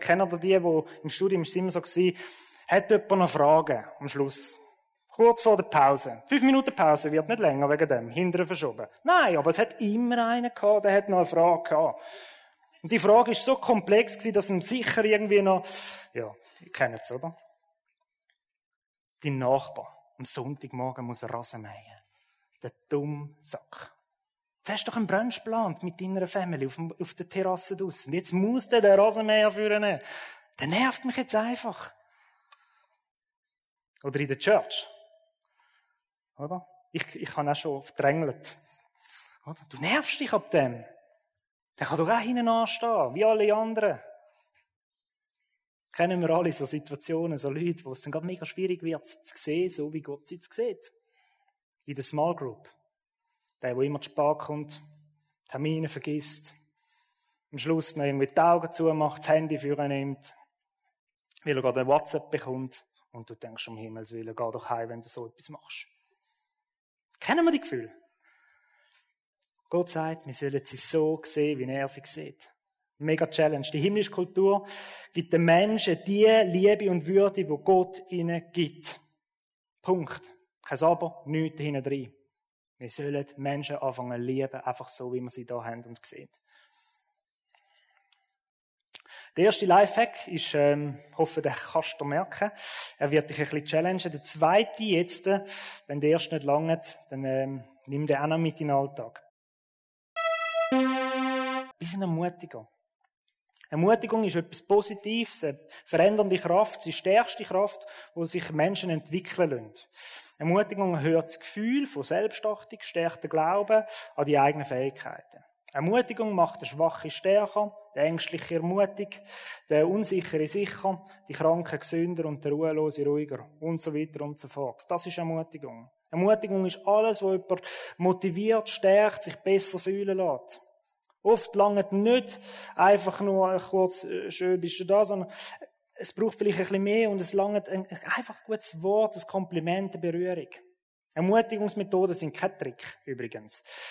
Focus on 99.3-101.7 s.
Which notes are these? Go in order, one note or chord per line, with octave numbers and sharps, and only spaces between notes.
E5
C4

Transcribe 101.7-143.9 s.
Bisschen Ermutigung. Ermutigung ist etwas Positives, eine verändernde Kraft, die stärkste Kraft, wo sich Menschen entwickeln lassen. Ermutigung erhöht das Gefühl von Selbstachtung, stärkt den Glauben an die eigenen Fähigkeiten. Ermutigung macht den Schwache stärker, der Ängstliche ermutigt, der Unsichere sicher, die Kranken gesünder und der Ruhelose ruhiger und so weiter und so fort. Das ist Ermutigung. Ermutigung ist alles, wo jemand motiviert, stärkt, sich besser fühlen lässt. Oft langt nicht einfach nur kurz, äh, schön bist du da, sondern es braucht vielleicht ein bisschen mehr und es langt einfach ein gutes Wort, ein Kompliment, eine Berührung. Ermutigungsmethoden sind kein Trick, übrigens,